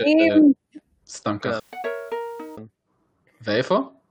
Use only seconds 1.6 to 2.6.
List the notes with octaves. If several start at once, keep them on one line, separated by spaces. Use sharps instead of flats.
F#5
A#4 C#5 E5
A#4
D#4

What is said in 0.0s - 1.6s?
המימס, סתם ככה.